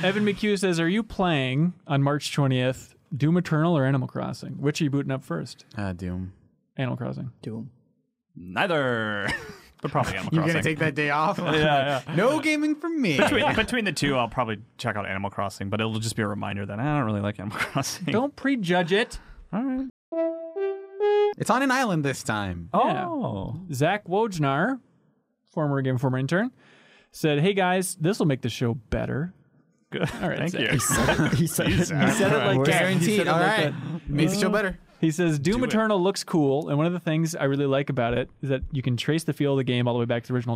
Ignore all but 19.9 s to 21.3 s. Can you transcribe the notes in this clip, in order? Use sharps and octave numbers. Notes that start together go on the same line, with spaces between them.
E4
G4
G#4